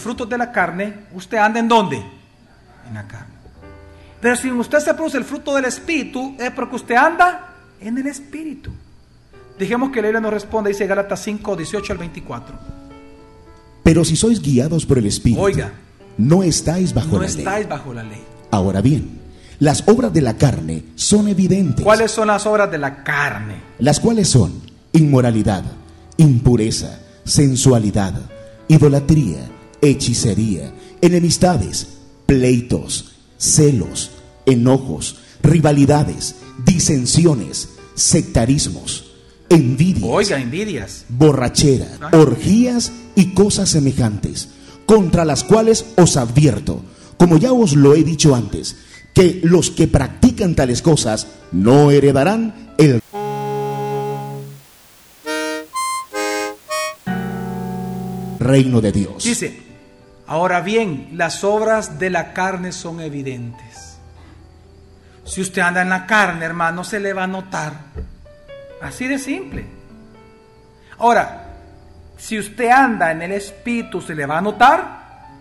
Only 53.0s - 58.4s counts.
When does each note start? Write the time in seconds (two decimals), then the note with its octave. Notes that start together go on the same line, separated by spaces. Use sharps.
53.14 C#3 G#3
55.26 D#4 A#4
55.75 C6
56.14 D#4 G#4 C5
56.70 D#5 C#6
57.06 C2 F#3 A3 F#5 E6 A#6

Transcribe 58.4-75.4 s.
reino de Dios. Dice, ahora bien, las obras de la carne son evidentes. Si usted anda en la carne, hermano, se le va a notar. Así de simple. Ahora, si usted anda en el Espíritu, ¿se le va a notar?